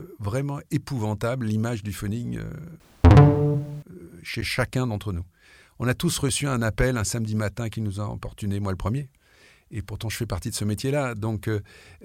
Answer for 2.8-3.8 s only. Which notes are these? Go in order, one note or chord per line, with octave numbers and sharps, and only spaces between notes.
F2
G#2
D3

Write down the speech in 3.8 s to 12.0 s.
chez chacun d'entre nous. On a tous reçu un appel un samedi matin qui nous a importuné, moi le premier. Et pourtant, je fais partie de ce métier-là. Donc,